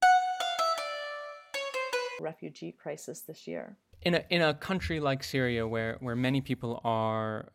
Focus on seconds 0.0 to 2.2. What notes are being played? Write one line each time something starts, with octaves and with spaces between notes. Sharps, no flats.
F#5
F5
E5
D5
C#5
C5
B4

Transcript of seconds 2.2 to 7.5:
refugee crisis this year. In a, in a country like Syria, where, where many people are